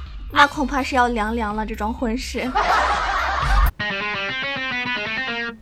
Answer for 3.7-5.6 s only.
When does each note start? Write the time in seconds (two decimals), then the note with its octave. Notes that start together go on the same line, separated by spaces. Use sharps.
3.80 G#3
3.91 G3
4.02 G#3
4.15 G3
4.29 C4
4.44 C#4
4.57 C4
4.72 B3
4.86 B3
4.96 G#3
5.07 A3
5.17 C4
5.28 A#3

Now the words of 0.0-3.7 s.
那恐怕是要凉凉了这桩婚事。